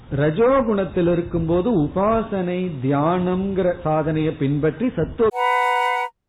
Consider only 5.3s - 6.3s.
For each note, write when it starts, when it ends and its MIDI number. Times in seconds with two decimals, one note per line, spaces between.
5.33 6.05 71
5.33 6.05 78
5.33 6.05 82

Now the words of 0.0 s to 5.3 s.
ரஜோகுணத்தில் இருக்கும்போது உபாசனை தியானம்ங்கிற சாதனையை பின்பற்றி சத்துவ